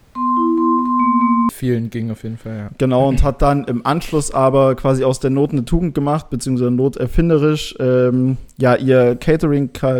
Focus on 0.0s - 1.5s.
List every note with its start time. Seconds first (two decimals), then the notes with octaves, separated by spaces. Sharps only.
0.15 B3 C6
0.37 E4
0.58 B3 C6
0.79 B3
0.86 C6
0.99 A#3
1.21 A#3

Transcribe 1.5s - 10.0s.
vielen ging auf jeden Fall, ja. Genau, und hat dann im Anschluss aber quasi aus der Not eine Tugend gemacht, beziehungsweise Not erfinderisch, ähm, ja, ihr Catering